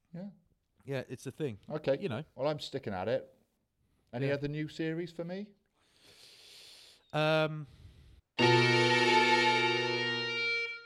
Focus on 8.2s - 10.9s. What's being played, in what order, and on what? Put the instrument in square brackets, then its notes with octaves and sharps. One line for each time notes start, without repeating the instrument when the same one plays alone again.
[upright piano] B2 [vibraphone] F4 [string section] A4 [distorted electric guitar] A#4 A#5